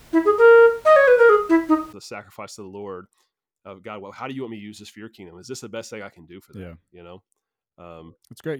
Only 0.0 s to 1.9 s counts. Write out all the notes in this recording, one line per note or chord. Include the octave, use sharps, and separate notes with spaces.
E4
G#4
A#4
D#5
C#5
B4
A#4
G#4
E4
D#4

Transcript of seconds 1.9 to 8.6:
a sacrifice to the Lord. Of God, well, how do you want me to use this for your kingdom? Is this the best thing I can do for them? Yeah. You know, um, It's great.